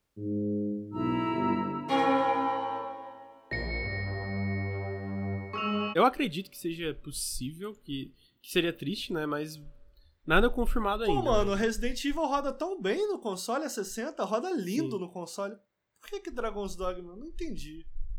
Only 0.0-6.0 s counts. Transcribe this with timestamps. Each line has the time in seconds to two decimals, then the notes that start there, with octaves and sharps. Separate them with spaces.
0.17 G#2
0.92 B1 E4 A#5 E6
1.31 G1
1.88 A2 C4 A#4
3.51 A#1 A#6 C#7
3.83 G2
5.53 G#3 C#6 E6 F7